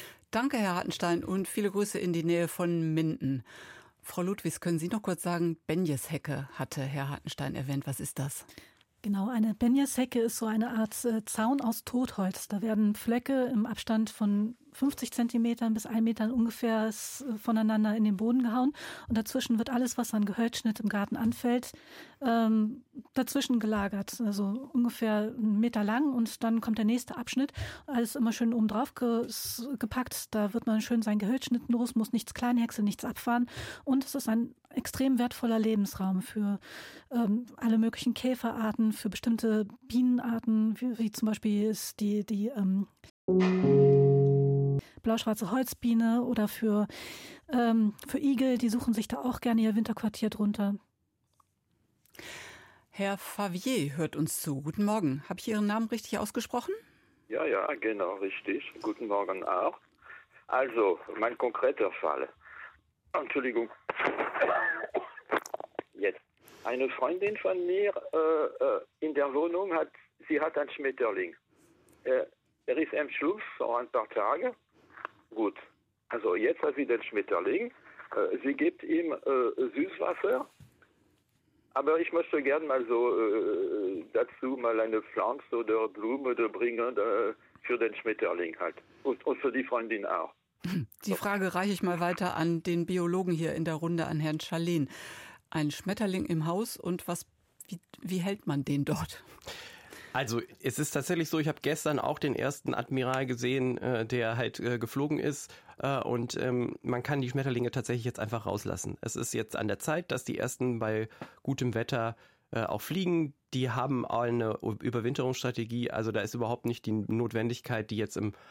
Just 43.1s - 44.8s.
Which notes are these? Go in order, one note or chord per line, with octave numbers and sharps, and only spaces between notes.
F#3
C#3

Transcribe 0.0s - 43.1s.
Danke, Herr Hartenstein, und viele Grüße in die Nähe von Minden. Frau Ludwigs, können Sie noch kurz sagen, Benjeshecke hatte Herr Hartenstein erwähnt. Was ist das? Genau, eine Benjeshecke ist so eine Art äh, Zaun aus Totholz. Da werden Flöcke im Abstand von 50 Zentimetern bis ein Metern ungefähr ist äh, voneinander in den Boden gehauen. Und dazwischen wird alles, was an Gehölzschnitt im Garten anfällt, ähm, dazwischen gelagert. Also ungefähr einen Meter lang und dann kommt der nächste Abschnitt. Alles immer schön oben drauf ge gepackt. Da wird man schön sein Gehölzschnitt los, muss nichts kleinhäckseln, nichts abfahren. Und es ist ein extrem wertvoller Lebensraum für ähm, alle möglichen Käferarten, für bestimmte Bienenarten, wie, wie zum Beispiel ist die, die ähm,